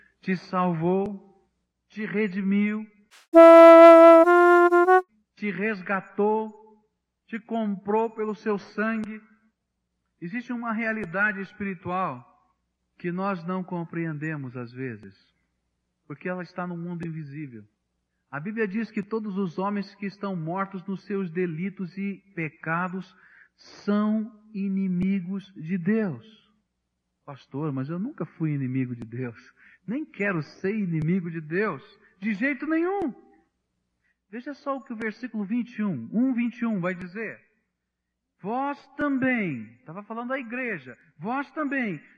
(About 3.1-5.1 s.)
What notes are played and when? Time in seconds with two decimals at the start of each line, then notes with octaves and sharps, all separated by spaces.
3.34 E4
4.25 F4
4.71 F4
4.86 F#4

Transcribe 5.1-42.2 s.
te resgatou, te comprou pelo seu sangue? Existe uma realidade espiritual que nós não compreendemos às vezes, porque ela está no mundo invisível. A Bíblia diz que todos os homens que estão mortos nos seus delitos e pecados são inimigos de Deus. Pastor, mas eu nunca fui inimigo de Deus. Nem quero ser inimigo de Deus. De jeito nenhum. Veja só o que o versículo 21, 1, 21 vai dizer. Vós também, estava falando da igreja, vós também